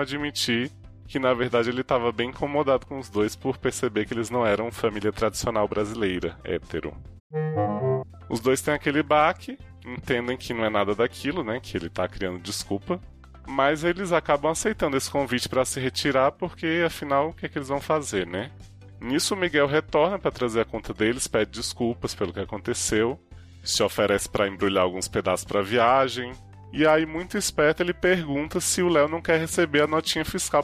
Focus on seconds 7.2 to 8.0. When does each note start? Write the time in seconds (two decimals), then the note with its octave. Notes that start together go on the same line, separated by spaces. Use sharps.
7.33 D#3
7.56 G#2
7.67 G#3
7.80 C3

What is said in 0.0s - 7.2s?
admitir que na verdade ele estava bem incomodado com os dois por perceber que eles não eram família tradicional brasileira, hétero.